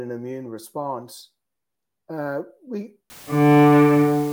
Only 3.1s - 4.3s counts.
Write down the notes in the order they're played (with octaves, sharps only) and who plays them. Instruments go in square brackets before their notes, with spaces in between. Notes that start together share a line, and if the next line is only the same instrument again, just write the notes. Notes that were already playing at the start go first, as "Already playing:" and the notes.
[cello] D3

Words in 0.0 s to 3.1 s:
an immune response, uh, we,